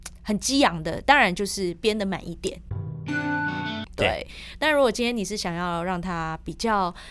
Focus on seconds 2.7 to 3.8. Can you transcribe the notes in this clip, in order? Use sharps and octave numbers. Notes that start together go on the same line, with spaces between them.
G2 B2 D#3
C3 D4 A5 F#6
B1 F#4
A3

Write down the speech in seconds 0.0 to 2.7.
很激昂的，当然就是编的满一点。